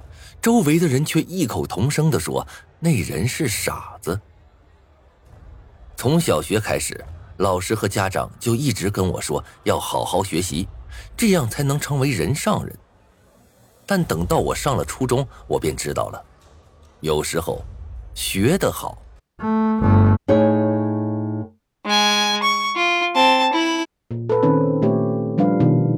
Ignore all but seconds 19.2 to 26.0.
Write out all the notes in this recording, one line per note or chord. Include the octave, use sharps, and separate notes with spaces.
A3
G1 A3
A2 D#4 G#4 C#5
G#3 G#5
C#6
F4
C4 A5
E4 B5
A#2
A4 B4
D#3 C4 C#4 B4
A#2 A3 G4 C#5
F3 G3 D4 B4 F5
B2 D#3